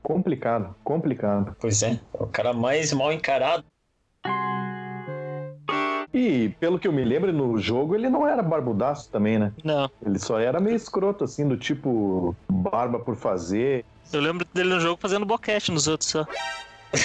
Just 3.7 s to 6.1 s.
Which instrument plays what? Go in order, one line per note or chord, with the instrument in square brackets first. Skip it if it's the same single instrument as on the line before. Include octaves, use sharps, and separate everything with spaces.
[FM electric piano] C3 G3 F#5 [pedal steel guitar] F#4 G#4 C6
[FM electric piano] D3 [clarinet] C5
[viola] D4 G4 [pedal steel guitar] G#4 A#4 E5 [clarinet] C#6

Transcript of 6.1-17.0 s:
E pelo que eu me lembro, no jogo ele não era barbudaço também, né? Não. Ele só era meio escroto, assim, do tipo barba por fazer. Eu lembro dele no jogo fazendo boquete nos outros só.